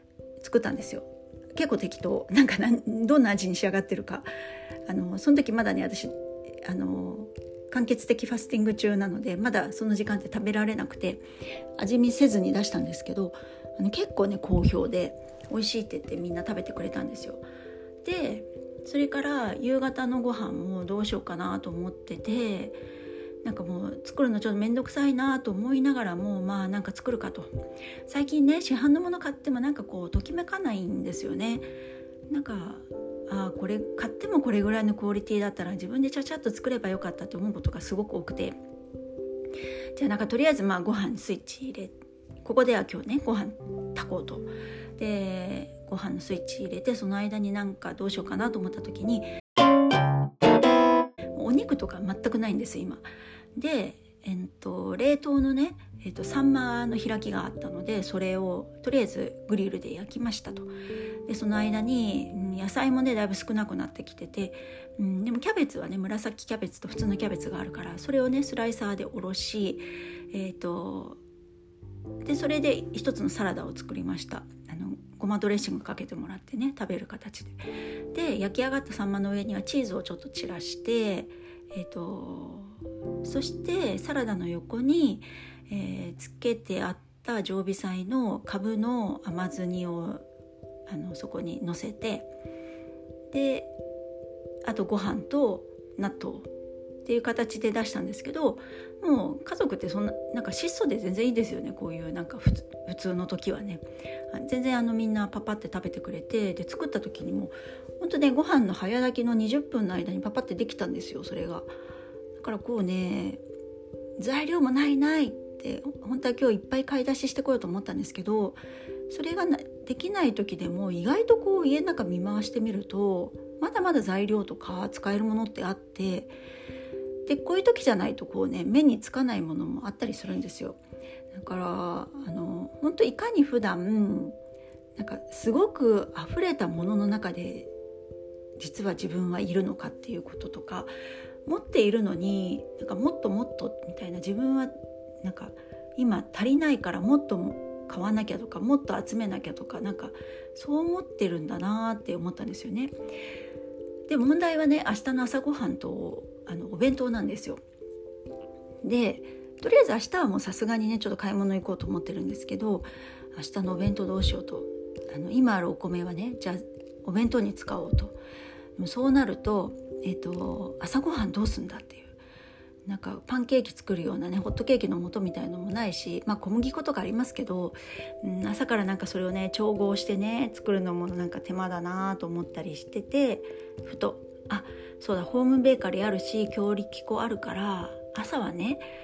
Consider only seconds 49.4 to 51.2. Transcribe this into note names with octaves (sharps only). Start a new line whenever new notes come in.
C#4 D5 F5 C6
C#2 E3 G5
D#3 F#3 A3 A#3 D4 D#4
B3 C4 E4